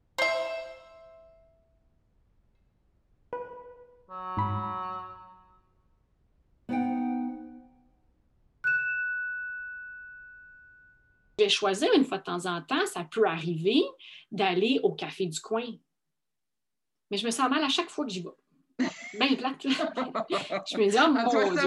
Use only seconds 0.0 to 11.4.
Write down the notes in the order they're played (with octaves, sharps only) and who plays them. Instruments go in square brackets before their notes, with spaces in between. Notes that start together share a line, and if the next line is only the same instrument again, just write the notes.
[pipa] C5 E5
[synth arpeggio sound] B4
[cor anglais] F#3
[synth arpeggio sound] G#2 B5
[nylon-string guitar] B3 D#4 C5 D#5 F#5 G5
[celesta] F#6 E7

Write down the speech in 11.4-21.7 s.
vais choisir une fois de temps en temps, ça peut arriver d'aller au café du coin. Mais je me sens mal à chaque fois que j'y vais. Ben plate, là. Je me dis, oh mon toi, ça,